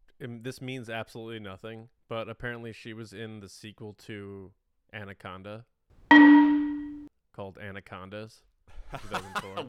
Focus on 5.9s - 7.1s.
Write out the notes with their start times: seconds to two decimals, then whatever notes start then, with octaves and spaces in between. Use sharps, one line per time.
6.11 D4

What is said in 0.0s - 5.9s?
um, this means absolutely nothing, but apparently she was in the sequel to Anaconda